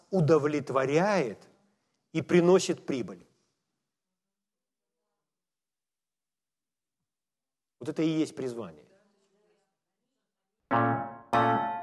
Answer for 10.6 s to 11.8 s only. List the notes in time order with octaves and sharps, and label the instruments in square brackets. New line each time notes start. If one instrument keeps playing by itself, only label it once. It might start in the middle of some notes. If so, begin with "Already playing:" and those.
[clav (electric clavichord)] A#2 A3 C#4
[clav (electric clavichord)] A#2 A3 C#4 [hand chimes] F5 A5